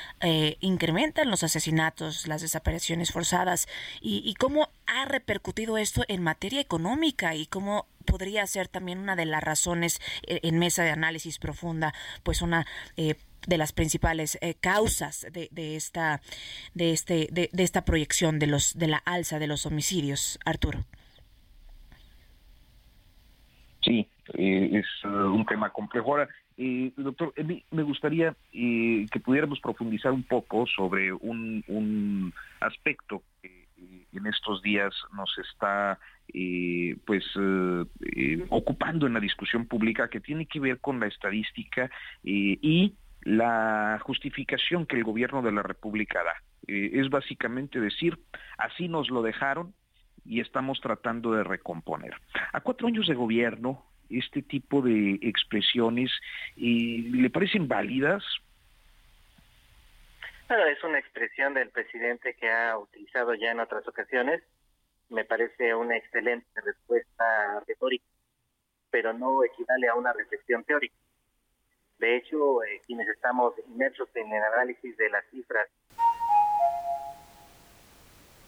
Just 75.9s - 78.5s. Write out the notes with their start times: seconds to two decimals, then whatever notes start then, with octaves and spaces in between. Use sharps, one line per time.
75.98 A#5
76.28 G#5
76.59 F5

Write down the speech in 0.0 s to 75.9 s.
eh, incrementan los asesinatos, las desapariciones forzadas y, y cómo ha repercutido esto en materia económica y cómo podría ser también una de las razones eh, en mesa de análisis profunda, pues una eh, de las principales eh, causas de, de, esta de este de, de, esta proyección de los de la alza de los homicidios Arturo. Sí es un tema complejo. Ahora doctor me gustaría que pudiéramos profundizar un poco sobre un, un aspecto que en estos días nos está eh, pues eh, eh, ocupando en la discusión pública que tiene que ver con la estadística y la justificación que el gobierno de la República da. es básicamente decir, así nos lo dejaron y estamos tratando de recomponer. A cuatro años de gobierno, este tipo de expresiones le parecen válidas es una expresión del presidente que ha utilizado ya en otras ocasiones. Me parece una excelente respuesta retórica, pero no equivale a una reflexión teórica. De hecho, eh, quienes estamos inmersos en el análisis de las cifras